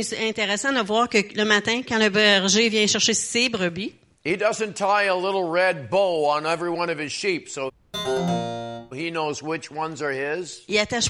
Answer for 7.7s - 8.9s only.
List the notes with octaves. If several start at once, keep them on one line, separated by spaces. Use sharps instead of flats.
G#3
C3
F2
A#2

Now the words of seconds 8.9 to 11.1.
he knows which ones are his. il attache